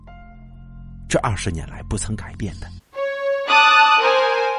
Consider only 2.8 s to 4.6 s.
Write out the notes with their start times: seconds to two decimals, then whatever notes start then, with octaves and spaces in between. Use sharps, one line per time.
2.96 C#5
3.49 A5 D6 D#6 F#6
4.00 A#4 C5 G#5